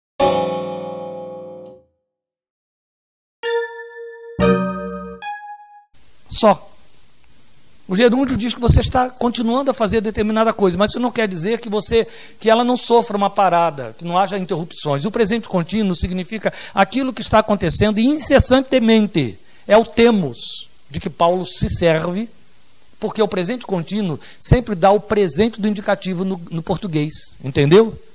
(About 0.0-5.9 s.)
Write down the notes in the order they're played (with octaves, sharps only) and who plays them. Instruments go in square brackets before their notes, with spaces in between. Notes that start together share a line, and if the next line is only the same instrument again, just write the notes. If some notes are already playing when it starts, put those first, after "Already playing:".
[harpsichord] G#2 E3 F#3 C#4
[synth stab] A#4 A6
C2 F#3 A#4 D5 D#6 G6
G#5